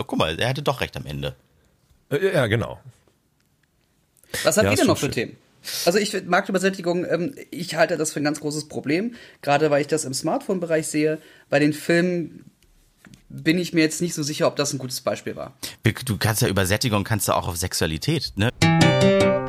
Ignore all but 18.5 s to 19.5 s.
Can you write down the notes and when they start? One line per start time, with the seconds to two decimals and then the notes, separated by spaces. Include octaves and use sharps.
18.62 E3
18.81 C3 D5
19.01 G3
19.20 C3